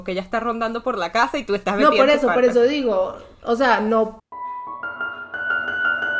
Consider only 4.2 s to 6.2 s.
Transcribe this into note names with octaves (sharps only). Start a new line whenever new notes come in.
B5
C#6
F6
F6
F#6
F6
F#6
F6
F#6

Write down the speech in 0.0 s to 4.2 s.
que ella está rondando por la casa y tú estás No, por eso, por eso digo, o sea, no,